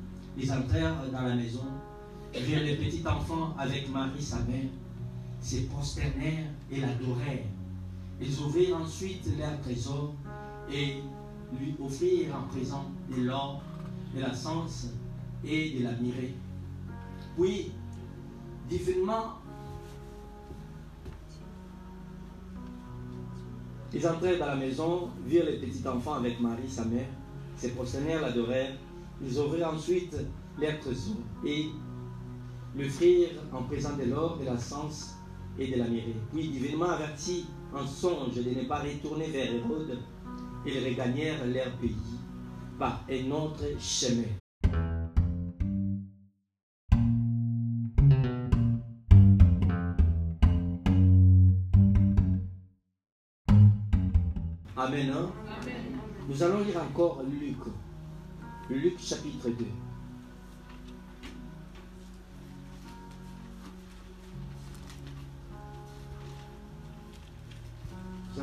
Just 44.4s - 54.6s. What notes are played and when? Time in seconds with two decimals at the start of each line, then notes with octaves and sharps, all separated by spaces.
44.64 F2
44.73 E2
45.16 F2
45.60 G2
46.92 A#2
47.98 C#3
48.10 C3
48.23 B2
48.52 A#2
49.11 G2
49.40 F2
49.62 F#2
49.69 F2
49.99 E2
50.42 F2
50.86 F#2
51.73 G2
51.95 G2
52.17 F#2
53.48 G#2
53.93 F#2
54.14 F2
54.36 E2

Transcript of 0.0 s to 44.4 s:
Ils entrèrent dans la maison, virent les petits enfants avec Marie, sa mère, se prosternèrent et l'adorèrent. Ils ouvrirent ensuite leur trésor et lui offrirent en présent de l'or, de la sens et de la mirée. Puis, divinement, ils entrèrent dans la maison, virent les petits enfants avec Marie, sa mère, se prosternèrent, l'adorèrent. Ils ouvrirent ensuite leur trésor et lui offrirent en présent de l'or, de la sens et de la mirée. Puis, divinement avertis en songe de ne pas retourner vers Hérode, ils regagnèrent leur pays par un autre chemin.